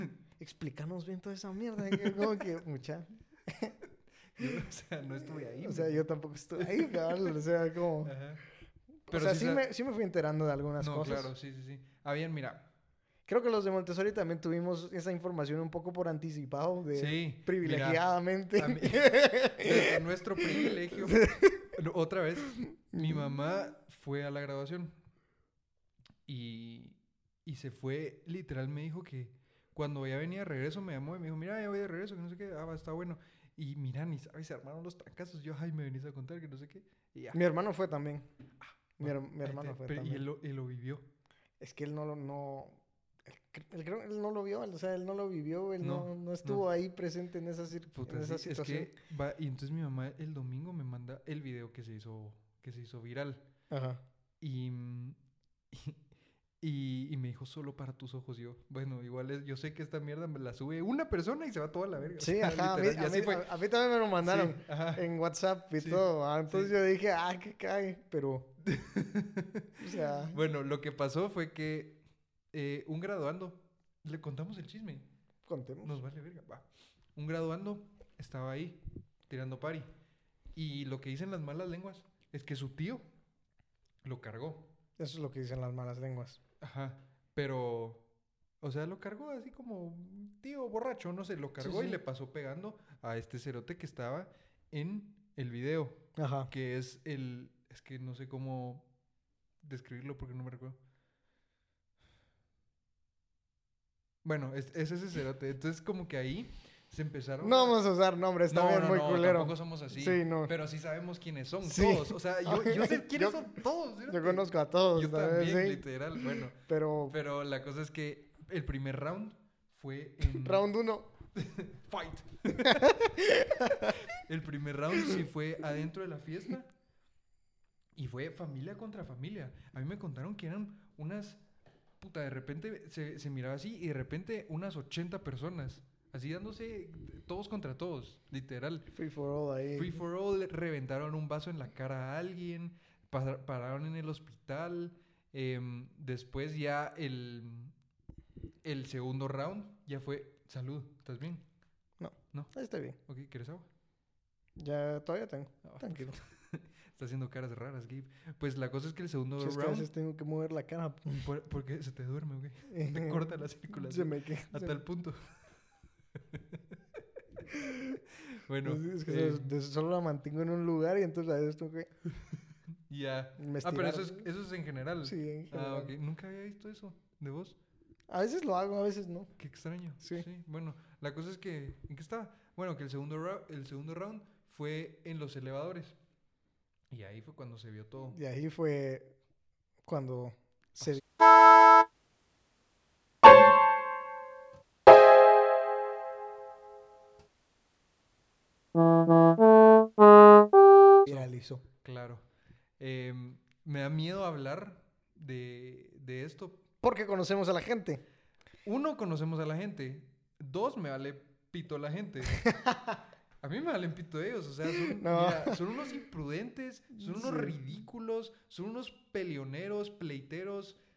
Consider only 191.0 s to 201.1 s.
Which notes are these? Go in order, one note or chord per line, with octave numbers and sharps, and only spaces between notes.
E4 A4
C5 C#5 A5 C#6
G#4 C5 D#5 E5 G5 G#5
E3
E3
A3
G#3
G4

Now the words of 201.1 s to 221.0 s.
viralizó. Claro. Em, me da miedo hablar de, de esto. Porque conocemos a la gente. Uno, conocemos a la gente. Dos, me vale pito la gente. A mí me valen pito ellos. O sea, son, No. mira, son unos imprudentes, son unos Sí. ridículos, son unos peleoneros, pleiteros.